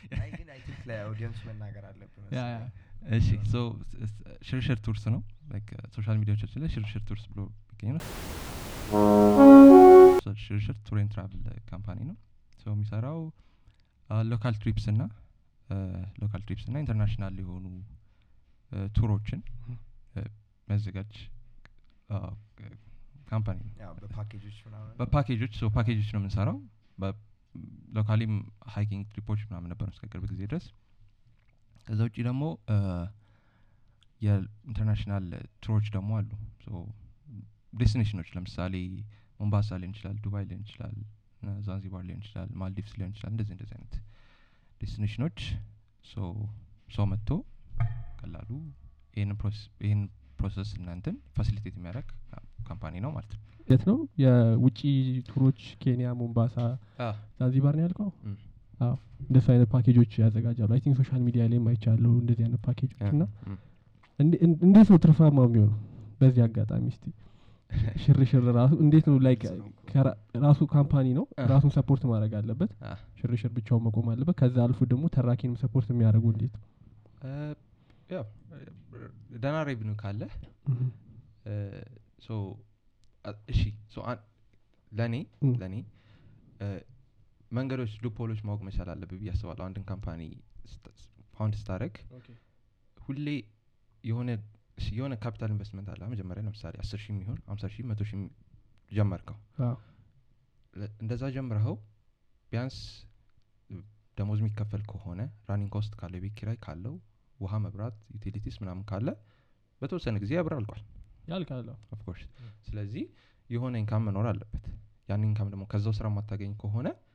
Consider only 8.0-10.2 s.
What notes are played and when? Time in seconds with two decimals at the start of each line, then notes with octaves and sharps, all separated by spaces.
8.90 G#2
9.37 C#4
9.70 F#4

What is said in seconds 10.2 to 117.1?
so ሽርሽር tour and travel company ነው so የሚሰራው local trips እና local trips እና international የሆኑ tour ኦችን የሚያዘጋጅ company ነው። በ package ኦች so package ኦች ነው የምንሰራው። locally ም hiking trip ኦች ምናምን ነበሩ እስከ ቅርብ ጊዜ ድረስ። ከዛ ውጭ ደግሞ የ international tour ኦች ደግሞ አሉ። destination ኦች ለምሳሌ ሞምባሳ ሊሆን ይችላል ዱባይ ሊሆን ይችላል ዛንዚባር ሊሆን ይችላል ማልዲቭስ ሊሆን ይችላል እንደዚህ እንደዚህ አይነት destination ኦች። ሰው መጥቶ ቀላሉ ይህን process እና እንትን facilitate የሚያደርግ company ነው ማለት ነው። የት ነው? የውጭ tour ኦች ኬንያ ሞምባሳ ዛንዚባር ነው ያልከው? እንደሱ አይነት ፓኬጆች ያዘጋጃሉ። I think social media ላይም አይቻለሁ እንደዚህ አይነት ፓኬጆች እና እንዴት ነው ትርፋማ የሚሆነው? በዚህ አጋጣሚ እስቲ ሽርሽር ራሱ እንዴት ነው like ራሱ company ነው ራሱን support ማድረግ አለበት ሽርሽር ብቻውን መቆም አለበት ከዛ አልፎ ደግሞ ተራኪንም support የሚያደርጉ እንዴት ነው ያው ደህና revenue ካለ እሺ ለእኔ ለእኔ መንገዶች loophole ኦች ማወቅ መቻል አለብህ ብዬ አስባለሁ አንድን company found ስታደርግ ሁሌ የሆነ የሆነ ካፒታል ኢንቨስትመንት አለ። መጀመሪያ ለምሳሌ አስር ሺህ የሚሆን ሀምሳ ሺህ መቶ ሺህ ጀመርከው። እንደዛ ጀምረኸው ቢያንስ ደሞዝ የሚከፈል ከሆነ running cost ካለው የቤት ኪራይ ካለው ውሃ መብራት utilities ምናምን ካለ በተወሰነ ጊዜ ያ ብር አልቋል። ያልቃል። አዎ። of course ስለዚህ የሆነ income መኖር አለበት። ያን income ደግሞ ከዛው ስራ የማታገኝ ከሆነ